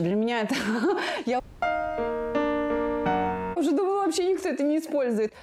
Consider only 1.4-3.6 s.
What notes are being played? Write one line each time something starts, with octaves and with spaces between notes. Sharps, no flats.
D#4 F5
A#3
D4
A#3
F#2 F#5